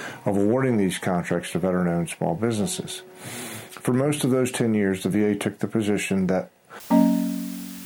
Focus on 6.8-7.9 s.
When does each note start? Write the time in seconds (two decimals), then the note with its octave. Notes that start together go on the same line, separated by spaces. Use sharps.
6.90 F#3 A#3 C#4 D#5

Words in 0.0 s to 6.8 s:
of awarding these contracts to veteran owned small businesses. For most of those 10 years, the VA took the position that